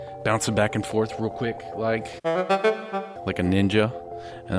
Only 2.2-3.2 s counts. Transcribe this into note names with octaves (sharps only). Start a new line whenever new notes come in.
E3
F#3
G3
A3
G3